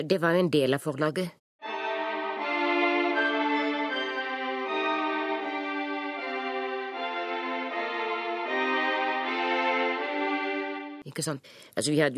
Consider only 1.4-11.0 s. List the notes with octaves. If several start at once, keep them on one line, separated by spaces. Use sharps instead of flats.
A3 D#4 G4 A5
D4 F4 A4 A5
A3 D4 A4 G6
A6
C4 G4 G6
A3 D#4 G4 D#6
D4 G5
G4
C4 G4 F5
C4 F4 A4 F5
A#3 F4 A4 D#5
C4 D#4 G4 D#5
C4 F4 A4
D4 G4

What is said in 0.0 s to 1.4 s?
det var en del av forlaget.